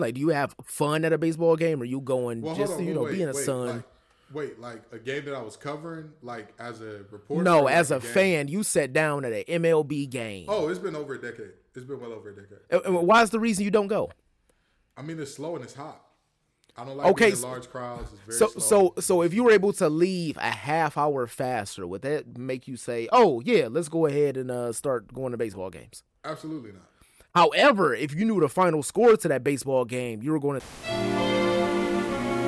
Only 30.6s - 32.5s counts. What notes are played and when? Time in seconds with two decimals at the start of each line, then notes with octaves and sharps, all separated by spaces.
30.85 A#2 G3 A#3 D4 F4 E5
31.16 C5
32.10 B2 G#3 C#4 F4